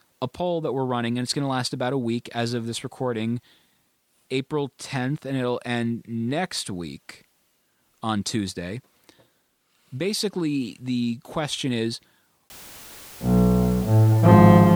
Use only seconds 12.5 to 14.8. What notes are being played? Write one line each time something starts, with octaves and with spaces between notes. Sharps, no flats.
B1
A2
G#1 F3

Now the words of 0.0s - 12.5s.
a poll that we're running, and it's going to last about a week as of this recording, April 10th, and it'll end next week on Tuesday. Basically, the question is